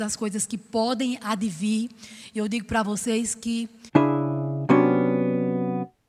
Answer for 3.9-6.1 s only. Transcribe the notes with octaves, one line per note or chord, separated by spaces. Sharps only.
C#3 D4 E4 G#4 E5
C3 F#3 B3 C#4 D4